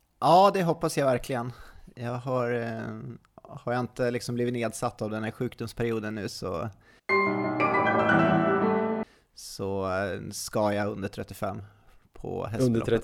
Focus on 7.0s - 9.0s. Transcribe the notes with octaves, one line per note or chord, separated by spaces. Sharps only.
G3 C6 C7
B1
B1
A1 D6 D7
A1 B5 B6
G5 G6
A1 E6
E2 F#6
E5 E6
E2
G3
A3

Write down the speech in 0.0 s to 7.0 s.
ja, det hoppas jag verkligen. Jag har, eh, har jag inte liksom blivit nedsatt av den här sjukdomsperioden nu så,